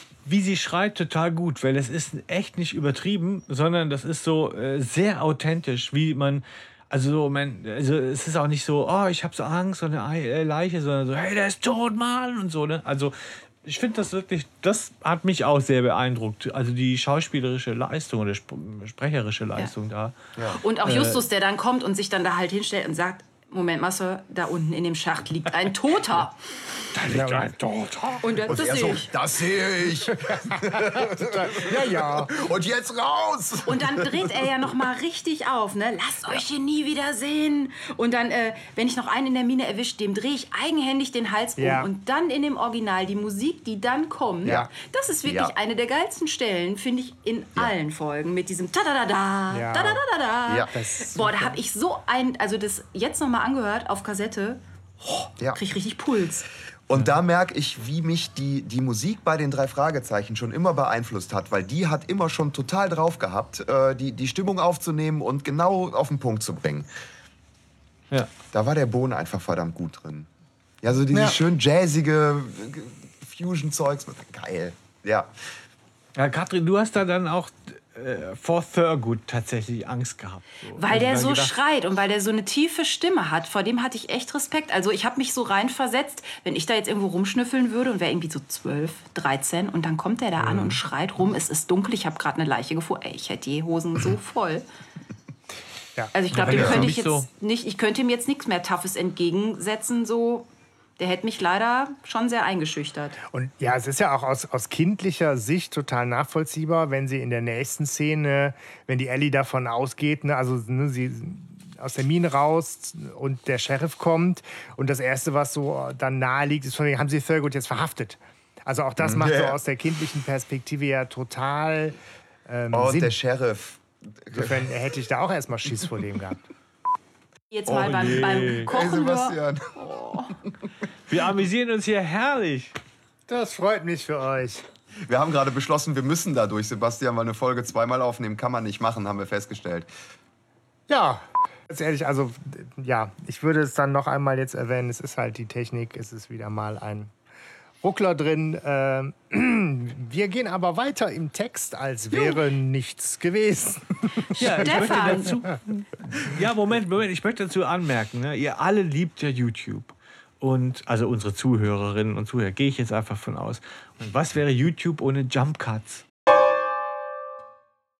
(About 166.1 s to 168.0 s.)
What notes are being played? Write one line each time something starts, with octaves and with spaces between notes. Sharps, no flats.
C5 D5 G#5 C#6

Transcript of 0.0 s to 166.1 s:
Wie sie schreit, total gut, weil es ist echt nicht übertrieben, sondern das ist so äh, sehr authentisch, wie man. Also, so, man, also es ist auch nicht so, oh, ich habe so Angst und eine Ei- äh, Leiche, sondern so, hey, der ist tot, Mann und so. Ne? Also ich finde das wirklich, das hat mich auch sehr beeindruckt. Also die schauspielerische Leistung oder sp sprecherische Leistung da. Und auch Justus, der dann kommt und sich dann da halt hinstellt und sagt, Moment mal, Sir, da unten in dem Schacht liegt ein Toter. Da liegt ein Toter. Und das, das sehe so, ich. das sehe ich. Ja, ja. Und jetzt raus. Und dann dreht er ja noch mal richtig auf, ne? Lasst euch hier nie wieder sehen. Und dann, äh, wenn ich noch einen in der Mine erwische, dem drehe ich eigenhändig den Hals um. Ja. Und dann in dem Original die Musik, die dann kommt. Ja. Das ist wirklich Ja. eine der geilsten Stellen, finde ich, in allen Folgen. Mit diesem ta-da-da-da, Ja. ta-da-da-da. Ja. Das ist Boah, da habe ich so ein, also das jetzt noch mal angehört auf Kassette, Ja. krieg ich richtig Puls. Und da merke ich, wie mich die, die Musik bei den drei Fragezeichen schon immer beeinflusst hat, weil die hat immer schon total drauf gehabt, äh, die, die Stimmung aufzunehmen und genau auf den Punkt zu bringen. Ja. Da war der Bohnen einfach verdammt gut drin. Ja, so dieses Ja. schön jazzige äh, Fusion-Zeugs. Geil. Ja. ja, Katrin, du hast da dann auch äh, vor Thurgood tatsächlich Angst gehabt. So. Weil Also der so gedacht, schreit und weil der so eine tiefe Stimme hat, vor dem hatte ich echt Respekt. Also ich habe mich so reinversetzt, wenn ich da jetzt irgendwo rumschnüffeln würde und wäre irgendwie so 12, 13 und dann kommt der da an und schreit rum, es ist dunkel, ich habe gerade eine Leiche gefunden. Ey, ich hätte die Hosen so voll. Ja. Also ich glaube, dem könnte ich jetzt so- nicht, ich könnte ihm jetzt nichts mehr Toughes entgegensetzen, so der hätte mich leider schon sehr eingeschüchtert. Und ja, es ist ja auch aus, aus kindlicher Sicht total nachvollziehbar, wenn sie in der nächsten Szene, wenn die Ellie davon ausgeht, ne, also ne, sie aus der Mine raus und der Sheriff kommt und das Erste, was so dann nahe liegt, ist von wegen, haben sie Thurgood jetzt verhaftet. Also auch das macht so aus der kindlichen Perspektive ja total ähm, Oh, und Sinn. der Sheriff. Insofern hätte ich da auch erstmal Schiss vor dem gehabt. Jetzt mal Oh beim, nee. beim Hey, Kochen hör, Sebastian. Wir amüsieren uns hier herrlich. Das freut mich für euch. Wir haben gerade beschlossen, wir müssen dadurch, Sebastian, weil eine Folge zweimal aufnehmen kann man nicht machen, haben wir festgestellt. Ja, ganz ehrlich, also ja, ich würde es dann noch einmal jetzt erwähnen. Es ist halt die Technik, es ist wieder mal ein Ruckler drin. Ähm, wir gehen aber weiter im Text, als wäre nichts gewesen. Ja, ich möchte Stefan. dazu, ja, Moment, Moment, ich möchte dazu anmerken, ne, ihr alle liebt ja YouTube. Und also unsere Zuhörerinnen und Zuhörer, gehe ich jetzt einfach von aus. Und was wäre YouTube ohne Jump Cuts?